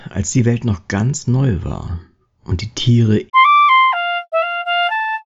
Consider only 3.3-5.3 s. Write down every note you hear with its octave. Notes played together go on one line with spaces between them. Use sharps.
C6
D6
C6
F5
E5
F5
F5
A5